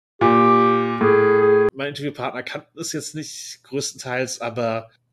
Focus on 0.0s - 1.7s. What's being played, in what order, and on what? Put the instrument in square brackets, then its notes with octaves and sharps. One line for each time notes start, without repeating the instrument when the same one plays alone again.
[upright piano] A#2 [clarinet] G4
[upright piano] A2 [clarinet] G#4
[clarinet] G#4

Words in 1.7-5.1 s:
Mein Interviewpartner kannte es jetzt nicht größtenteils, aber